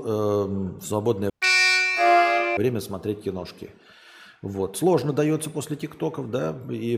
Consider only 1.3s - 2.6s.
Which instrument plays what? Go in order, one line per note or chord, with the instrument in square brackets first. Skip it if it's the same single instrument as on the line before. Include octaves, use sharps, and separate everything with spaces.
[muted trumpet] F#4 [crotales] D7 E7
[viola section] F4 D5 [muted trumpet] G#4 [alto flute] F5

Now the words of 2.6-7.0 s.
время смотреть киношки. Вот. Сложно дается после тиктоков, да, и